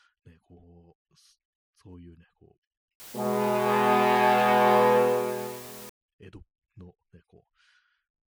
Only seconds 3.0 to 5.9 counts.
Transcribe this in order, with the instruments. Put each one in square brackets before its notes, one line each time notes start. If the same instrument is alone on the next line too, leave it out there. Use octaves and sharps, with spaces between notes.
[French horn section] B2 G#3